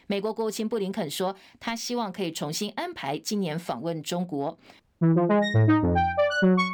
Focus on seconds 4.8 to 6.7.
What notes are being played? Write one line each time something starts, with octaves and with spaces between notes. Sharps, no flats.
E3
F3
G#3
A#6
A2
D#4
F2
G5
D5
F#6
F#3
C#6